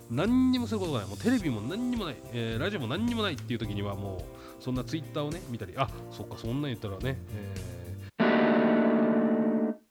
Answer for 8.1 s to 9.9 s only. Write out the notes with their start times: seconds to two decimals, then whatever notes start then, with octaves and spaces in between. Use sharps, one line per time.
8.20 A3 A#3 D4 D#4 F#4 G4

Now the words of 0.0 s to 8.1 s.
何にもすることがない。もうテレビも何にもない、えー、ラジオも何にもないっていう時にはもうそんなツイッターをね見たりあそっかそんなん言ったらね、えー